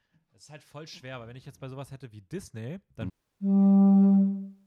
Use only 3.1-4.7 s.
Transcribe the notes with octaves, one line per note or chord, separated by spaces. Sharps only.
G3